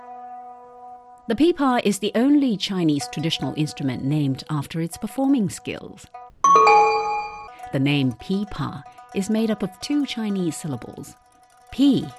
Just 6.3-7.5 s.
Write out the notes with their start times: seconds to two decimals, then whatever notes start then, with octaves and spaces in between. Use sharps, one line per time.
6.44 C#6
6.55 A4
6.67 G#5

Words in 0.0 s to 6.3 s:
The pipa is the only Chinese traditional instrument named after its performing skills.